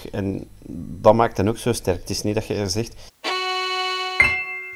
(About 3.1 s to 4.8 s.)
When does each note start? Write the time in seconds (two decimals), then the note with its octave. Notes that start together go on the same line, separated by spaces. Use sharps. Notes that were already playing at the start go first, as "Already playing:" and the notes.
3.24 F#4 F#5
4.20 C7 E7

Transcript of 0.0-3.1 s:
En dat maakt hen ook zo sterk. Het is niet dat je zegt,